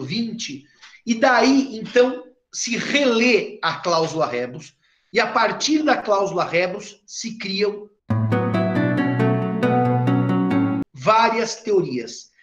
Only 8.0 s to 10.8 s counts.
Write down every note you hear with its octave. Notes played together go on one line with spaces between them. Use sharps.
A2
F#3 B3
F#3 E4
B2 D4
B2 C#4
F#3 A3
F#3
B2 B3
B2
F#3 C#4
F#3
A2 C#4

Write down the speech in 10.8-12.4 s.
várias teorias,